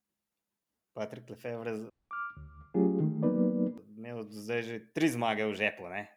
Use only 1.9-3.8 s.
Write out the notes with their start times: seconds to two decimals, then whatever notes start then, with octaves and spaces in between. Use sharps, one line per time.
2.11 D6 F6
2.37 D2
2.74 F#3 A3 C#4 F4 G4 G#4
3.00 D#3 A3
3.23 F#3 A#3 B3 D#4 B4 D5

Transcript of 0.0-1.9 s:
Patrik Lefebvre